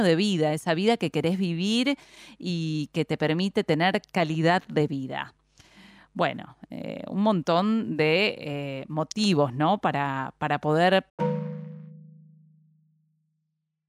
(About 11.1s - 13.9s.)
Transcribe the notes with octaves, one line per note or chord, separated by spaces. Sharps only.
D#3 F#3 G#3 B4 A#5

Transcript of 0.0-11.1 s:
de vida, esa vida que querés vivir y que te permite tener calidad de vida. Bueno, eh, un montón de eh, motivos, ¿no? Para, para poder